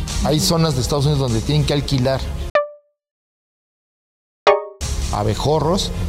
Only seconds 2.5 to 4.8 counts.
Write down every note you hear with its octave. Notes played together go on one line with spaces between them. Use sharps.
D5
G4 G#4 D5 D#5 A#5 C#6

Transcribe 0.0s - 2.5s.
Hay zonas de Estados Unidos donde tienen que alquilar